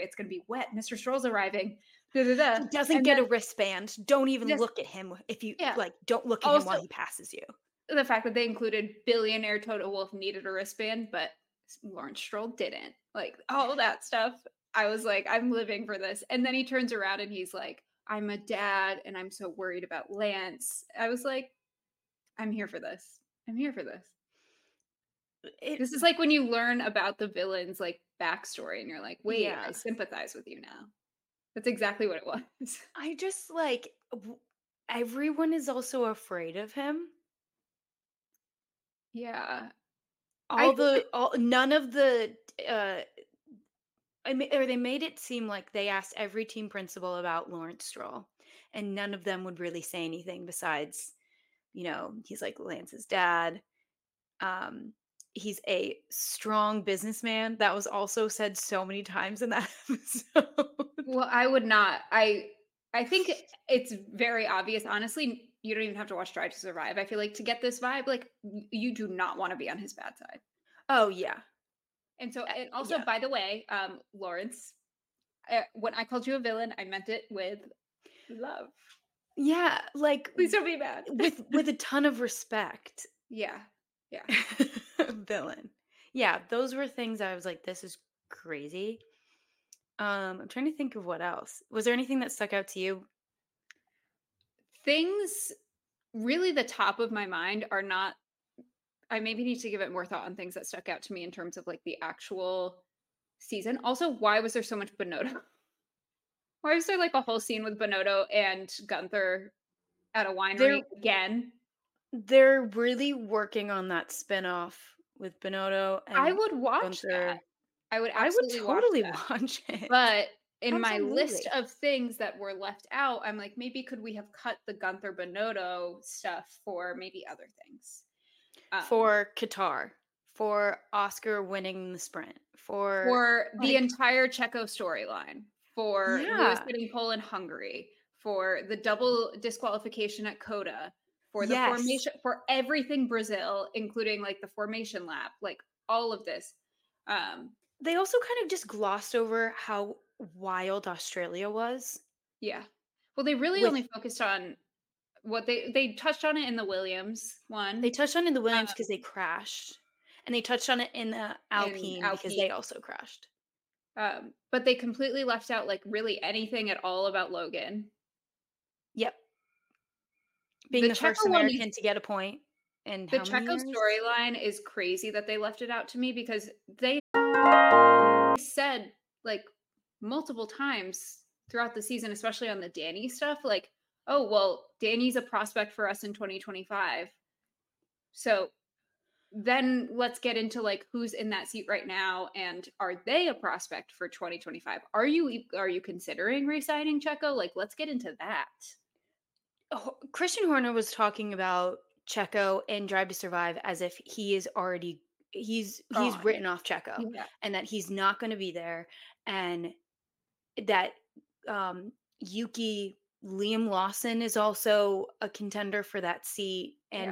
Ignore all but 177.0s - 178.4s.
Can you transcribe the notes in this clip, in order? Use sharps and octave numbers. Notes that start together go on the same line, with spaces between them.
C#4 A#4
C5
C#4 F5
D#5
A#2 C6
G#3